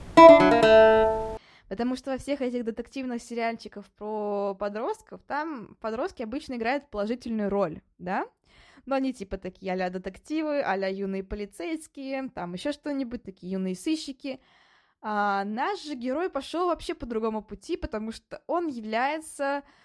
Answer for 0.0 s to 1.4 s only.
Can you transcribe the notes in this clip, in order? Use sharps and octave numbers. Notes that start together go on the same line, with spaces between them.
E4
D4
F#3
A#3
A3